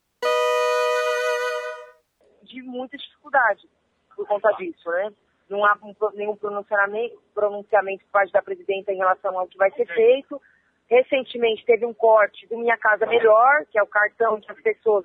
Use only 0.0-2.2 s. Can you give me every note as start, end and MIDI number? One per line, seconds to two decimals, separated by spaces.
0.24 1.97 71
0.24 1.97 75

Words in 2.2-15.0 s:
de muita dificuldade por conta disso, né? Não há um, nenhum pronunciamento, pronunciamento por parte da presidenta em relação ao que vai ser feito. Recentemente teve um corte do Minha Casa Melhor, que é o cartão que as pessoas